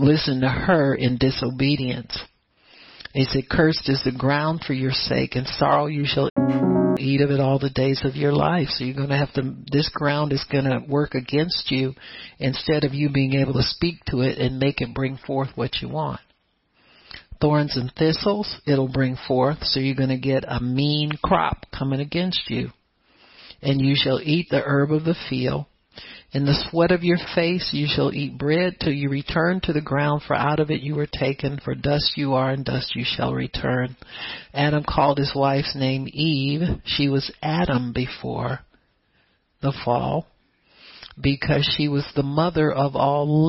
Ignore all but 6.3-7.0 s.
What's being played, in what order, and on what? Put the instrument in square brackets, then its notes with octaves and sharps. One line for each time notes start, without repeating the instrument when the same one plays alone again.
[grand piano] C3 [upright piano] C#4
[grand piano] F#3
[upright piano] C#4
D#4